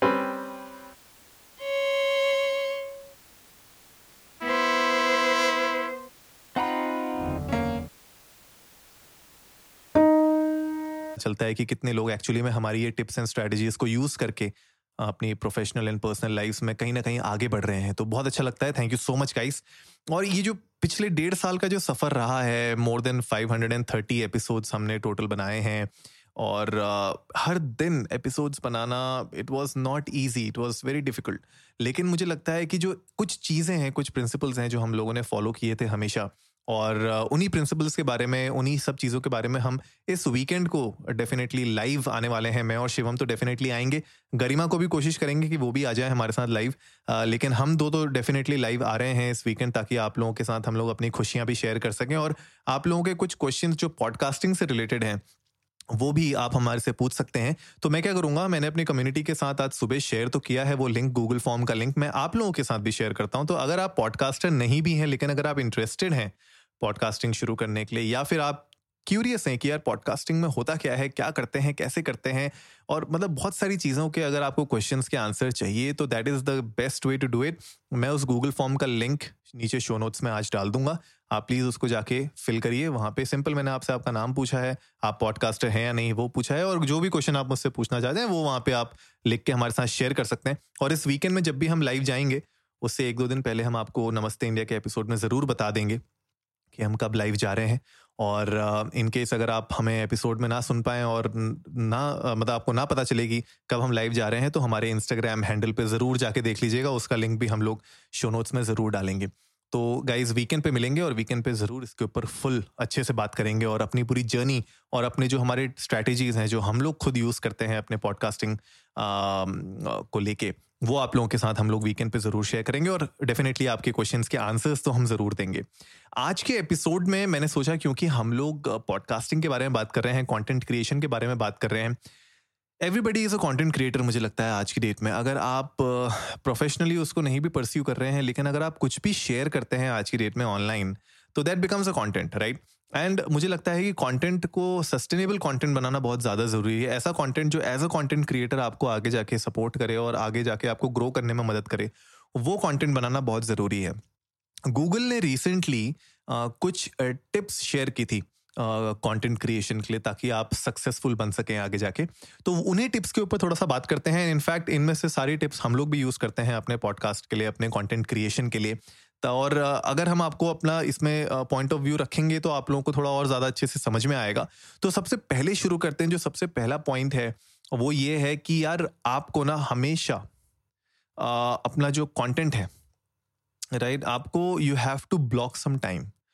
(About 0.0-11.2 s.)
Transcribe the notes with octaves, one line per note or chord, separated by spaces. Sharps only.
G3 C4 C#4 B4
C#5 C6
B3 E4 C5
C4 D#4 F4 F#5 A#5 B5
F#1 E2 D3
A#3 C#4
D#4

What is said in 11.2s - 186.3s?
चलता है कि कितने लोग एक्चुअली में हमारी ये टिप्स एंड स्ट्रेटजीज को यूज़ करके अपनी प्रोफेशनल एंड पर्सनल लाइफ में कहीं ना कहीं आगे बढ़ रहे हैं। तो बहुत अच्छा लगता है। Thank you so much guys और ये जो पिछले डेढ़ साल का जो सफ़र रहा है मोर देन 530 एपिसोड्स हमने टोटल बनाए हैं। और uh, हर दिन episodes banana it was not easy it was very difficult लेकिन मुझे लगता है कि जो कुछ चीज़ें हैं कुछ प्रिंसिपल्स हैं जो हम लोगों ने फॉलो किए थे हमेशा और उन्हीं प्रिंसिपल्स के बारे में, उन्हीं सब चीज़ों के बारे में हम इस वीकेंड को डेफिनेटली लाइव आने वाले हैं। मैं और शिवम तो डेफिनेटली आएँगे। गरिमा को भी कोशिश करेंगे कि वो भी आ जाए हमारे साथ लाइव लेकिन हम दो तो डेफिनेटली लाइव आ रहे हैं इस वीकेंड ताकि आप लोगों के साथ हम लोग अपनी खुशियाँ भी शेयर कर सकें और आप लोगों के कुछ क्वेश्चन जो पॉडकास्टिंग से रिलेटेड हैं, वो भी आप हमारे से पूछ सकते हैं। तो मैं क्या करूँगा, मैंने अपनी कम्युनिटी के साथ आज सुबह शेयर तो किया है, वो लिंक गूगल फॉर्म का लिंक मैं आप लोगों के साथ भी शेयर करता हूँ। तो अगर आप पॉडकास्टर नहीं भी हैं, लेकिन अगर आप इंटरेस्टेड हैं पॉडकास्टिंग शुरू करने के लिए, या फिर आप क्यूरियस हैं कि यार पॉडकास्टिंग में होता क्या है, क्या करते हैं, कैसे करते हैं? और मतलब बहुत सारी चीज़ों के अगर आपको क्वेश्चंस के आंसर चाहिए तो that is the best way to do it मैं उस गूगल फॉर्म का लिंक नीचे शो नोट्स में आज डाल दूँगा। आप प्लीज़ उसको जाके फिल करिए। वहाँ पे सिंपल मैंने आपसे आपका नाम पूछा है, आप पॉडकास्टर हैं या नहीं, वो पूछा है, और जो भी क्वेश्चन आप मुझसे पूछना चाहते हैं, वो वहाँ पर आप लिख के हमारे साथ शेयर कर सकते हैं। और इस वीकेंड में जब भी हम लाइव जाएँगे, उससे एक दो दिन पहले हम आपको नमस्ते इंडिया के एपिसोड में ज़रूर बता देंगे। कि हम कब लाइव जा रहे हैं। और इन केस अगर आप हमें एपिसोड में ना सुन पाएँ और ना मतलब आपको ना पता चलेगी कब हम लाइव जा रहे हैं तो हमारे इंस्टाग्राम हैंडल पे ज़रूर जाके देख लीजिएगा। उसका लिंक भी हम लोग शो नोट्स में ज़रूर डालेंगे। तो गाइज़ वीकेंड पे मिलेंगे और वीकेंड पे ज़रूर इसके ऊपर फुल अच्छे से बात करेंगे और अपनी पूरी जर्नी और अपने जो हमारे स्ट्रैटेजीज हैं, जो हम लोग खुद यूज़ करते हैं अपने पॉडकास्टिंग को लेके, वो आप लोगों के साथ हम लोग वीकेंड पे ज़रूर शेयर करेंगे और डेफिनेटली आपके क्वेश्चंस के आंसर्स तो हम ज़रूर देंगे। आज के एपिसोड में मैंने सोचा क्योंकि हम लोग पॉडकास्टिंग के बारे में बात कर रहे हैं कंटेंट क्रिएशन के बारे में बात कर रहे हैं everybody is a content creator मुझे लगता है आज की डेट में। अगर आप प्रोफेशनली uh, उसको नहीं भी परस्यू कर रहे हैं लेकिन अगर आप कुछ भी शेयर करते हैं आज की डेट में ऑनलाइन तो that becomes a content right and मुझे लगता है कि कंटेंट को सस्टेनेबल कंटेंट बनाना बहुत ज़्यादा ज़रूरी है। ऐसा कंटेंट जो एज अ कंटेंट क्रिएटर आपको आगे जाके सपोर्ट करे और आगे जाके आपको ग्रो करने में मदद करे वो कंटेंट बनाना बहुत ज़रूरी है। गूगल ने रिसेंटली कुछ टिप्स शेयर की थी। कंटेंट uh, क्रिएशन के लिए ताकि आप सक्सेसफुल बन सकें आगे जाके। तो उन्हीं टिप्स के ऊपर थोड़ा सा बात करते हैं। इनफैक्ट इनमें से सारी टिप्स हम लोग भी यूज़ करते हैं अपने पॉडकास्ट के लिए अपने कंटेंट क्रिएशन के लिए। और अगर हम आपको अपना इसमें पॉइंट ऑफ़ व्यू रखेंगे तो आप लोगों को थोड़ा और ज़्यादा अच्छे से समझ में आएगा। तो सबसे पहले शुरू करते हैं जो सबसे पहला पॉइंट है वो ये है कि यार आपको ना हमेशा अपना जो कंटेंट है राइट आपको you have to block some time